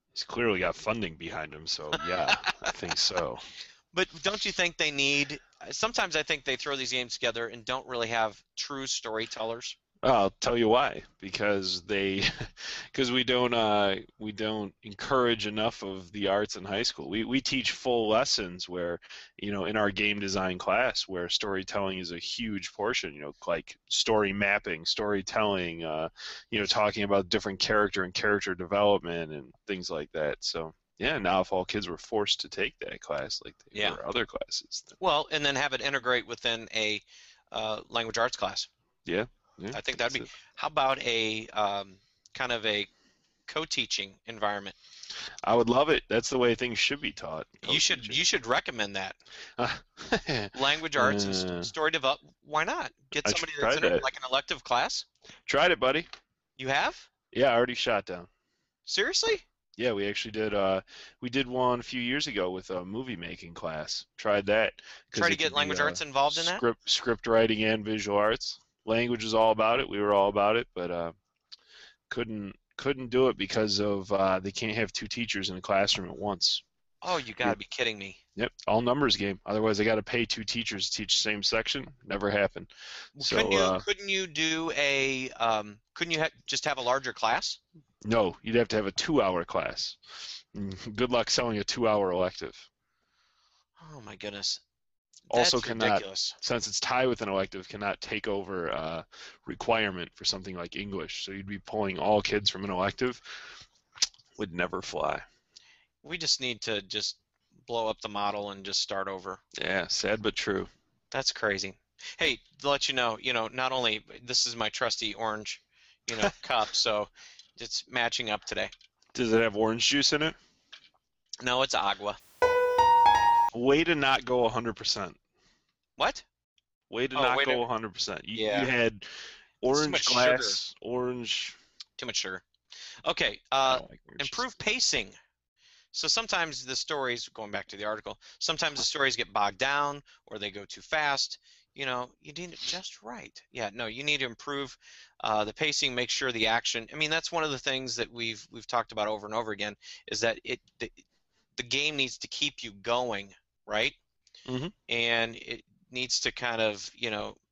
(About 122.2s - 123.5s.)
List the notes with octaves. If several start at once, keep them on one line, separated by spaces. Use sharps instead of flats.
B4
A#5
G#5
A#5